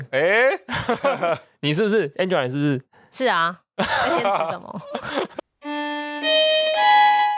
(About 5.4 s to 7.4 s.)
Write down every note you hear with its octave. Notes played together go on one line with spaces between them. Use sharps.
D4
D#5
G#5 B5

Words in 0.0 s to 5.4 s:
哎、欸，你是不是 Angela？你是不是？是啊，在坚持什么？